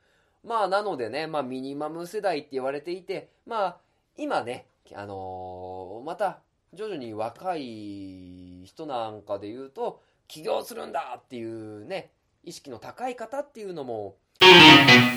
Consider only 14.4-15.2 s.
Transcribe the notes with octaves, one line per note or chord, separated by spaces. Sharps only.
F#3
F3
D#3
C#3
B2